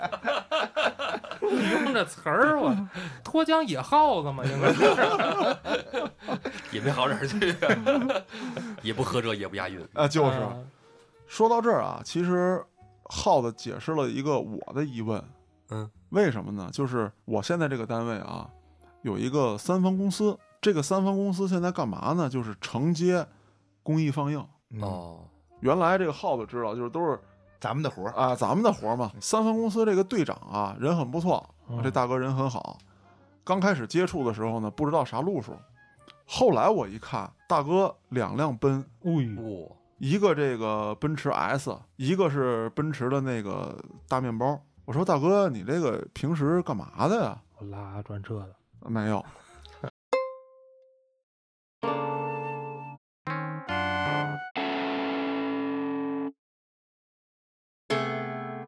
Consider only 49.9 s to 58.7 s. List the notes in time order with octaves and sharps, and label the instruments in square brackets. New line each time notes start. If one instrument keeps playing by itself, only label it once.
[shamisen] C5
[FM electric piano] C#3 [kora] A#3 D4 [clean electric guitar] G#4 A4 C5 [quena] A5
[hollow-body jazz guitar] D#3 [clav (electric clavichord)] C4 C#4
[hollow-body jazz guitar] F#2 [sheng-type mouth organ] D4 C6 [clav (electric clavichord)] F4 [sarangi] F#5
[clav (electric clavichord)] F2 G#2 [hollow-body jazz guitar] D3
[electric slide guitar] C#4 A4 E5 F#5
[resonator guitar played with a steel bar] C3 A3 B3 G#4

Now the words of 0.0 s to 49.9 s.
你 用这词儿，我脱缰野耗子嘛，应该是。也没好哪儿去，也不合辙，也不押韵。啊，就是啊说到这儿啊，其实耗子解释了一个我的疑问，嗯，为什么呢？就是我现在这个单位啊，有一个三方公司，这个三方公司现在干嘛呢？就是承接公益放映。嗯，哦，原来这个耗子知道，就是都是咱们的活儿，啊咱们的活儿嘛。三方公司这个队长啊，人很不错，嗯这大哥人很好。刚开始接触的时候呢，不知道啥路数，后来我一看，大哥两辆奔，哎呦，哇，一个这个奔驰 S，一个是奔驰的那个大面包。我说大哥，你这个平时干嘛的呀？我拉专车的，没有，